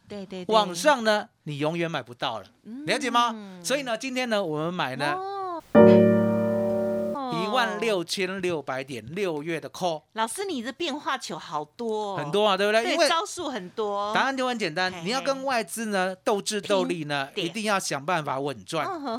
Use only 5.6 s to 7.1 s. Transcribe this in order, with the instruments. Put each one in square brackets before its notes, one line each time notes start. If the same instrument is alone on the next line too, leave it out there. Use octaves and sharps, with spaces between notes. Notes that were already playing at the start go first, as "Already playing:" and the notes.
[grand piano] A2 F#3 A#4 D5